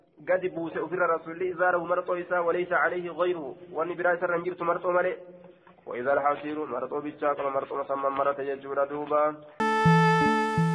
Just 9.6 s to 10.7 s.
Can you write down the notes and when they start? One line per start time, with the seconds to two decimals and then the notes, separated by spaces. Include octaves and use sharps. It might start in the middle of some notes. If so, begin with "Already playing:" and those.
Already playing: A3 D4 A4
9.85 E3
10.21 A3 D4
10.57 E3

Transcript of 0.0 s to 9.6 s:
قد بوس أفر رسول إزاره مرطو إسا وليس عليه غيره. وأني برأي سر نجرت مرطو ملئ. وإذا الحصير مرطو بيتشاك مرطو مسمى مرة يجور دوبا.